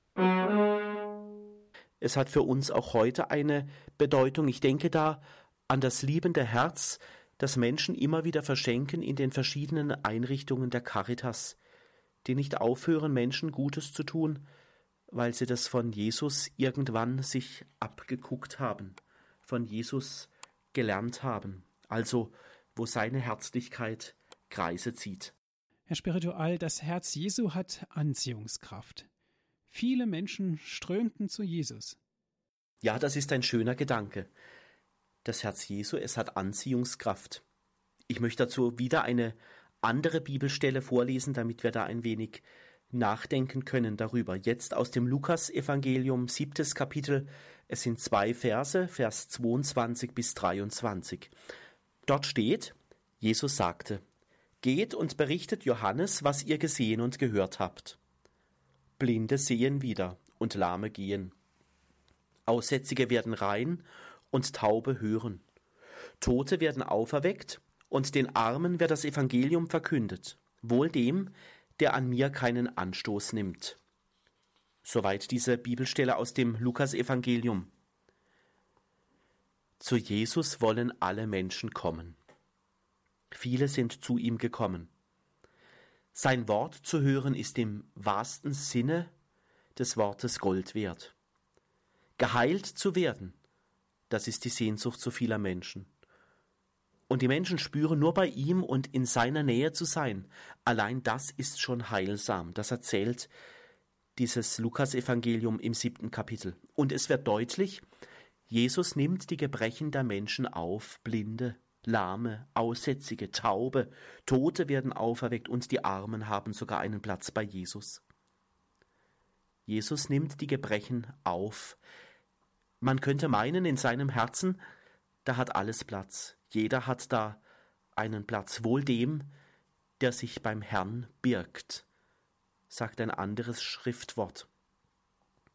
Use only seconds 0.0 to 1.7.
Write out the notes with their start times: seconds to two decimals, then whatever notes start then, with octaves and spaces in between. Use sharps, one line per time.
0.19 F#3
0.51 G#3